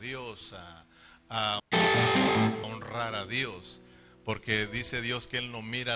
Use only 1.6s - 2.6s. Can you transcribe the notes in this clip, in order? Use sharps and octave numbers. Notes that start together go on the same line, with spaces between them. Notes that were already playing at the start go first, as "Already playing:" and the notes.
F3 G#3 G4 A4
A#2
G3 C4
A2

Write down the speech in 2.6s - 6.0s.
honrar a Dios, porque dice Dios que Él no mira